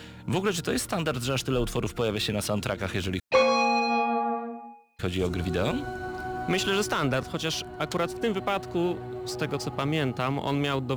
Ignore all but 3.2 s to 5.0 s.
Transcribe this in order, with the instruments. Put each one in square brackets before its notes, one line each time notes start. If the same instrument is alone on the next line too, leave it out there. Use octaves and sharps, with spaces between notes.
[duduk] A#3 [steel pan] C5 C#6 [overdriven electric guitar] G#5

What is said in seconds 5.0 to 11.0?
chodzi o gry wideo? Myślę, że standard, chociaż akurat w tym wypadku, z tego co pamiętam, on miał do